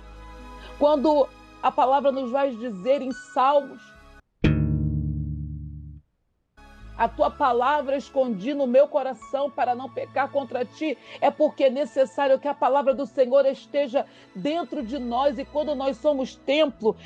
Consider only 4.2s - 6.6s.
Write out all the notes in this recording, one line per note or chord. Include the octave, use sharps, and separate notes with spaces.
D2 G#2 D#3